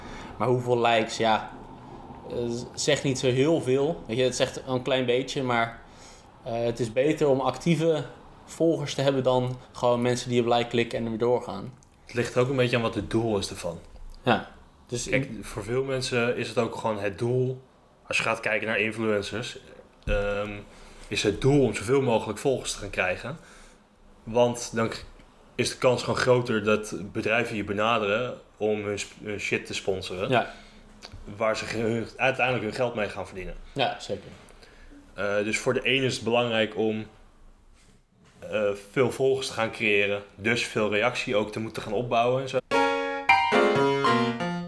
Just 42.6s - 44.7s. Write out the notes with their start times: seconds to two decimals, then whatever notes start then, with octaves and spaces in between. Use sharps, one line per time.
42.71 C#4 A#4 G#5
43.29 G5 A#5 B5 C7 D7
43.52 G#3 A3 C4 F4 D5
43.75 C#3
44.04 B2 A#3 C6
44.40 F3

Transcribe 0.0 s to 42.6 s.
Maar hoeveel likes, ja, zegt niet zo heel veel. Weet je, het zegt een klein beetje, maar het is beter om actieve volgers te hebben dan gewoon mensen die op like klikken en er weer doorgaan. Het ligt ook een beetje aan wat het doel is ervan. Ja, dus Kijk, voor veel mensen is het ook gewoon het doel. Als je gaat kijken naar influencers, ehm, is het doel om zoveel mogelijk volgers te gaan krijgen. Want dan is de kans gewoon groter dat bedrijven je benaderen om hun, shit te sponsoren. ja, Waar ze uiteindelijk hun geld mee gaan verdienen. ja, zeker. Eh, dus voor de ene is het belangrijk om eh, veel volgers te gaan creëren. Dus veel reactie ook te moeten gaan opbouwen en zo.